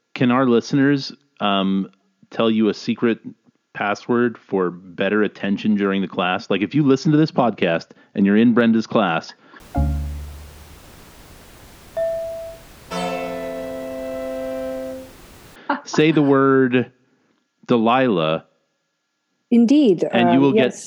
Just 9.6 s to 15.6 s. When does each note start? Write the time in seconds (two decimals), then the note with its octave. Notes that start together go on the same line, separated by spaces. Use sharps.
9.75 D2 C#4 F5
11.97 E5
12.91 F3 C4 A4 B4 E5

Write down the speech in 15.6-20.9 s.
say the word Delilah. Indeed, and you will yes.